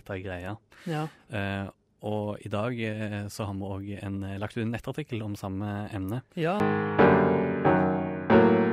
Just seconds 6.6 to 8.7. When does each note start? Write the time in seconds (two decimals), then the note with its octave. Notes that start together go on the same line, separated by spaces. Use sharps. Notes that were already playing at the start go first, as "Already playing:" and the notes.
Already playing: G#2 D#3 G#3
6.99 F#2 D3 G3 A#3
7.65 F#2 D#3 F#3
8.30 A2 F#3 A#3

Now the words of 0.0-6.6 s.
blitt ei greie? Ja. Eh, og i dag eh, så har vi òg lagt ut en nettartikkel om samme emne. Ja,